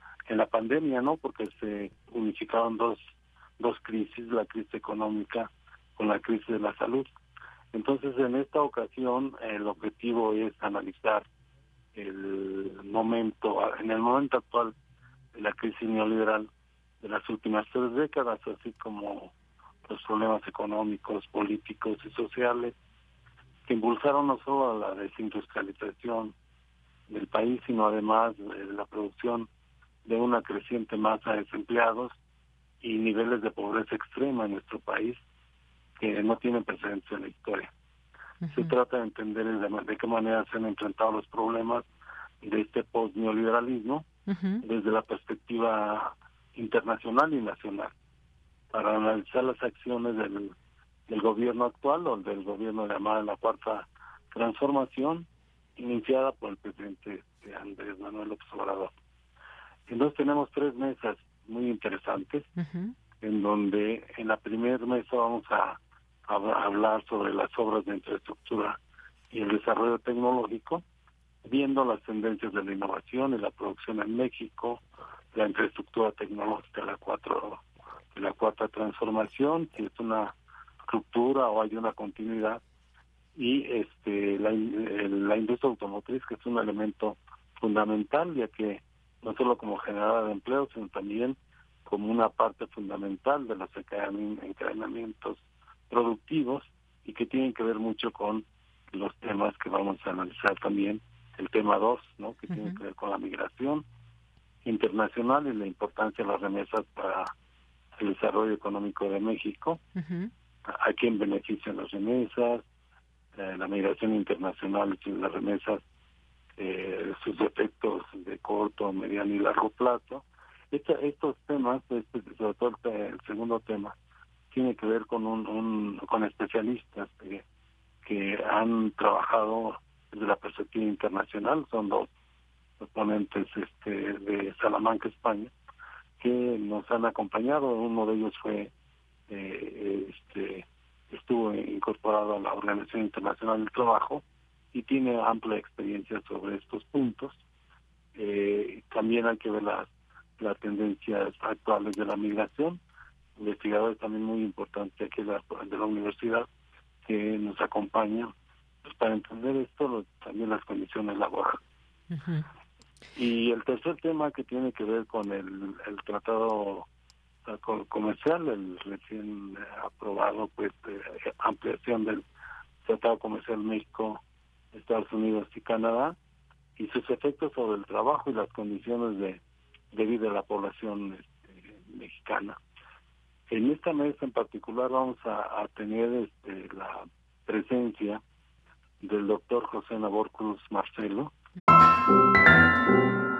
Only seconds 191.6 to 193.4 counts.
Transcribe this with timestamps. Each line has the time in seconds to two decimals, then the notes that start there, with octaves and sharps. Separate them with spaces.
191.68 E2 C6 E6
192.07 B2 G3 C4 G4
192.35 B6
192.46 E2 F6 A6
192.86 B2 G3 C4 G4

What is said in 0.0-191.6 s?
en la pandemia, ¿no? Porque se unificaron dos dos crisis, la crisis económica con la crisis de la salud. Entonces, en esta ocasión el objetivo es analizar el momento, en el momento actual de la crisis neoliberal de las últimas tres décadas, así como los problemas económicos, políticos y sociales que impulsaron no solo la desindustrialización del país, sino además de la producción de una creciente masa de desempleados y niveles de pobreza extrema en nuestro país que no tienen precedentes en la historia. Se trata de entender de, qué manera se han enfrentado los problemas de este post-neoliberalismo desde la perspectiva internacional y nacional, para analizar las acciones del, del gobierno actual o del gobierno llamado la Cuarta Transformación, iniciada por el presidente Andrés Manuel López Obrador. Entonces tenemos tres mesas muy interesantes, en donde en la primera mesa vamos a hablar sobre las obras de infraestructura y el desarrollo tecnológico, viendo las tendencias de la innovación y la producción en México, la infraestructura tecnológica la cuatro la cuarta transformación, si es una ruptura o hay una continuidad, y este la, la industria automotriz que es un elemento fundamental ya que no solo como generadora de empleo sino también como una parte fundamental de los encadenamientos productivos y que tienen que ver mucho con los temas que vamos a analizar también, el tema 2, ¿no? que tiene que ver con la migración internacional y la importancia de las remesas para el desarrollo económico de México, a, quién benefician las remesas, eh, la migración internacional y las remesas, eh, sus efectos de corto, mediano y largo plazo. estos temas, este, sobre todo el segundo tema, tiene que ver con un, con especialistas que, han trabajado desde la perspectiva internacional, son dos ponentes este, de Salamanca, España, que nos han acompañado. Uno de ellos fue, eh, este, estuvo incorporado a la Organización Internacional del Trabajo y tiene amplia experiencia sobre estos puntos. Eh, también hay que ver las, las tendencias actuales de la migración investigadores también muy importantes aquí de la, de la universidad que nos acompañan pues, para entender esto, también las condiciones laborales. Y el tercer tema que tiene que ver con el, el tratado comercial, el recién aprobado, pues, ampliación del Tratado Comercial México, Estados Unidos y Canadá, y sus efectos sobre el trabajo y las condiciones de, de vida de la población este, mexicana. En esta mesa en particular vamos a, tener este, la presencia del doctor José Nabor Cruz Marcelo,